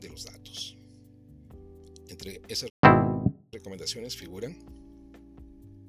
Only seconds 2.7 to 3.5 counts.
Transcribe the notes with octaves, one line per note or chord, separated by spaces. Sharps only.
G#1 B2 C4 E4